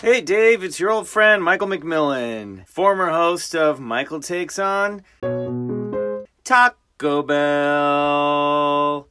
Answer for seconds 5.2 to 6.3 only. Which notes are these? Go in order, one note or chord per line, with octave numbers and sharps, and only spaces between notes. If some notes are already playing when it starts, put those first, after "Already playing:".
B2 C#5
B2
G#3
G#3 C5